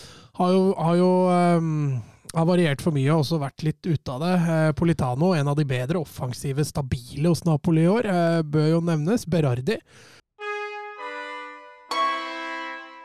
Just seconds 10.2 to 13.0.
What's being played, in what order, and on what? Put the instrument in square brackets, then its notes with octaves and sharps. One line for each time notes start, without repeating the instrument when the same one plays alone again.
[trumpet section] G#4
D4 B4 B5
[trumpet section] C4 E4 [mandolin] C#6